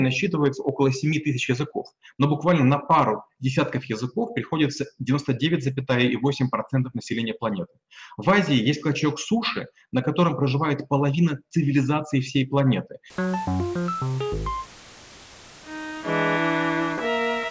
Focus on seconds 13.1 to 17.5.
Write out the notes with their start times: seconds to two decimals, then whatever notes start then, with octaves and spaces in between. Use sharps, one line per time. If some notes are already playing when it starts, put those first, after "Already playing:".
13.18 F#3
13.34 A5
13.47 F#2
13.60 F4
13.75 F3
13.88 E6
14.02 C3
14.21 G#4
14.32 G#1
14.46 C6
15.66 D#4
16.05 E3 G#3 D4
16.39 E4
17.00 A#3 A#4 E5